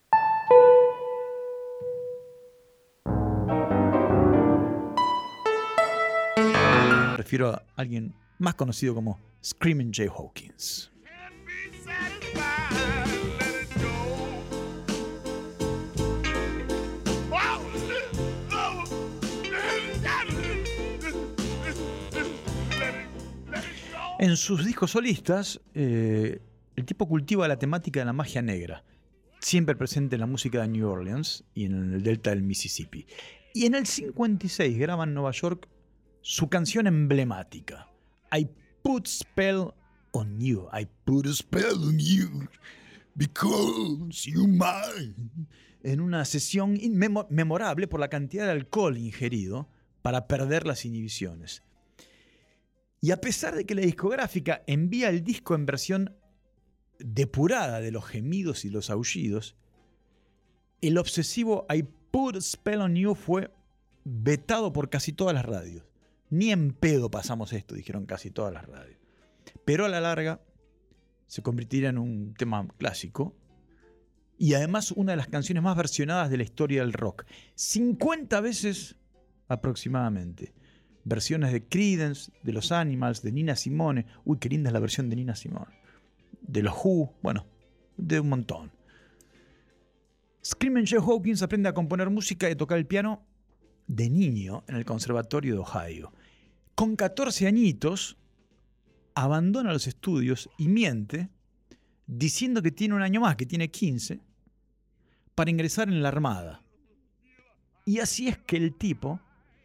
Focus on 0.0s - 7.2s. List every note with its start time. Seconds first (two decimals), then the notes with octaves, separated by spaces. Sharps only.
0.13 A5
0.51 B4
3.06 B1 G#2
3.48 D#4 A#4 C#5 E5 G5
3.71 G2 B3 D#4
3.92 E4 F#4 G4 C5 C#5 D#5
4.10 D2 G2 C3 F#3 F#4
4.33 A2 A#3 D4 D5
4.97 B5
5.46 A4
5.78 E5
6.37 A3
6.54 G1
6.73 B2
6.91 F6